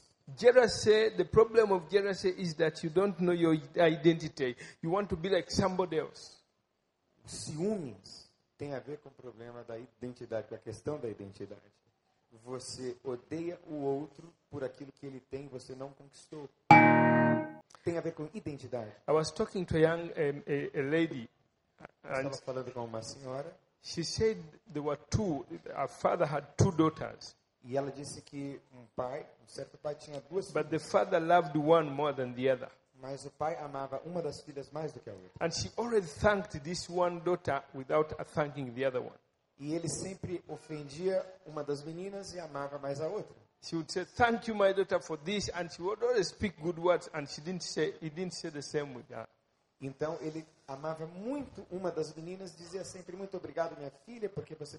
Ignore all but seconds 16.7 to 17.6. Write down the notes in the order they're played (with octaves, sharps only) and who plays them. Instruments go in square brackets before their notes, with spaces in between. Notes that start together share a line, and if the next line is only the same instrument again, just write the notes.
[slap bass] A#2 D#3 [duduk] D#4 [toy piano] G#5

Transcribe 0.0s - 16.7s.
Jealousy, the problem of jealousy is that you don't know your identity. You want to be like somebody else. Ciúmes tem a ver com o problema da identidade, com a questão da identidade. Você odeia o outro por aquilo que ele tem, você não conquistou.